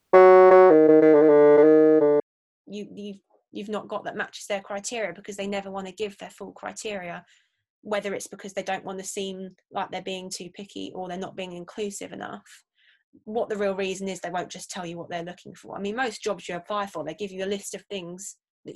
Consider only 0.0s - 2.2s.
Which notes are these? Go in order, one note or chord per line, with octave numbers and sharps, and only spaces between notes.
F#3
F#3
D#3
D#3
D#3
D3
D#3
D3
D3
D#3
D3